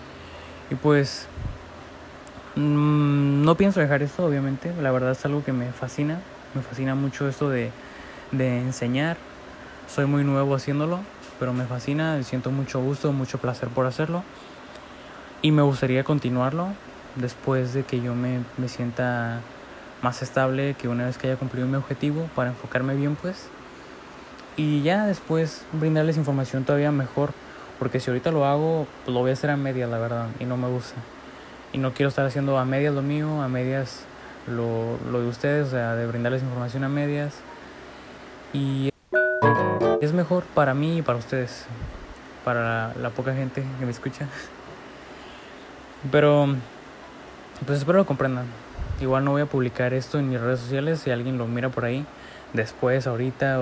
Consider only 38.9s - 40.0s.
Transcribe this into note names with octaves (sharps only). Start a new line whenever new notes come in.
F#4 D#5 F#6
A#2 D3 A#3 B5 C#6 G#6
G#2 D#3 F#3
E2 A3 F4 G4 A4